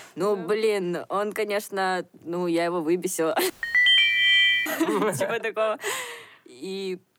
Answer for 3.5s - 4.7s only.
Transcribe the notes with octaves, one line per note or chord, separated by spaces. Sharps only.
A#6
B6
G7
D7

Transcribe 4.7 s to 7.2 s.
Типа такого. И,